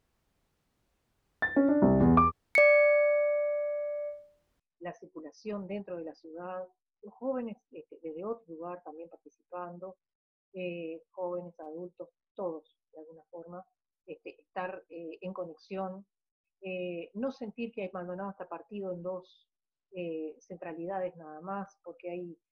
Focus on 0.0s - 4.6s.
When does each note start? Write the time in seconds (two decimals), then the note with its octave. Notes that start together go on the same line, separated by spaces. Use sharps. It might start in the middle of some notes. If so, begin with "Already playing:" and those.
1.42 A6
1.56 C#4
1.68 D4
1.82 C2
2.00 E2
2.17 D6
2.55 D5 C#7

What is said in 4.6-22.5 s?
la circulación dentro de la ciudad, los jóvenes este, desde otro lugar también participando, eh, jóvenes, adultos, todos de alguna forma, este, estar eh, en conexión, no sentir que hay Maldonado está partido en dos centralidades nada más, porque hay